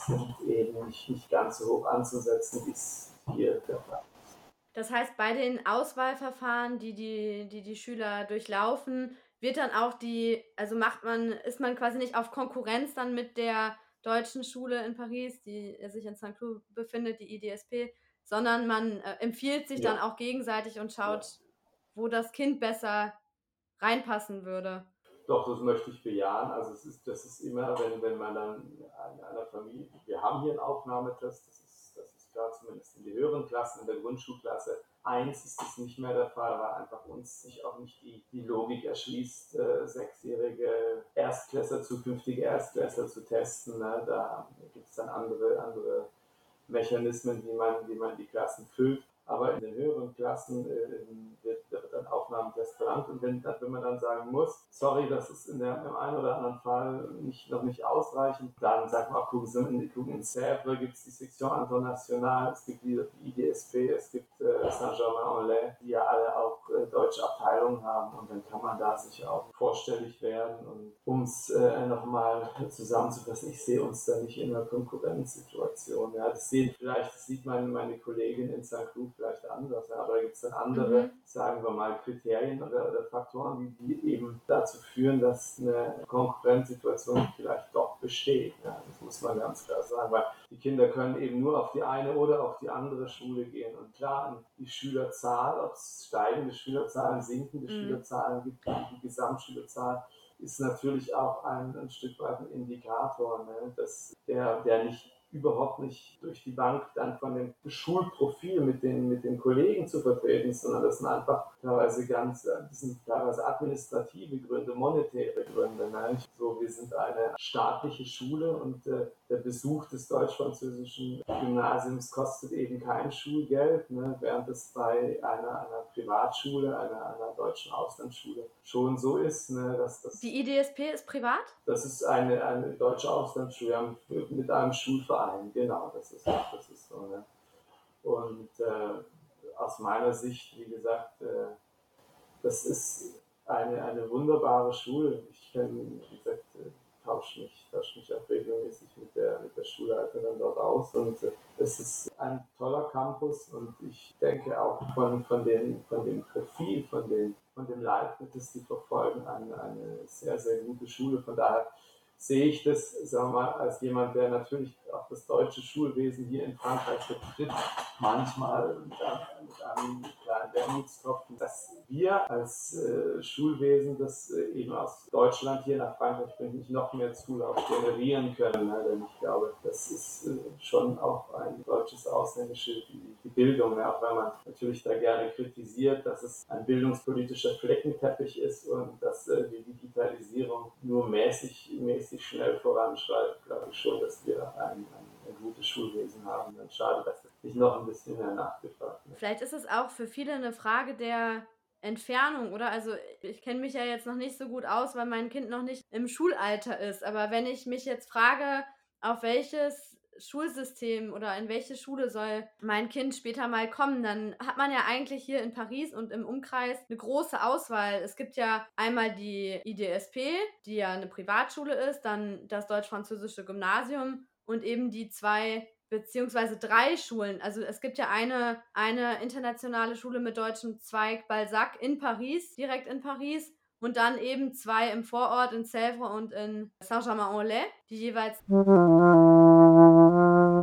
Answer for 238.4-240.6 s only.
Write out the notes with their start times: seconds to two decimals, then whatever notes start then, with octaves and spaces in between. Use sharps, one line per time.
238.48 G3
238.65 G3
238.76 F3
238.87 E3
238.98 F3
239.13 E3
240.09 F3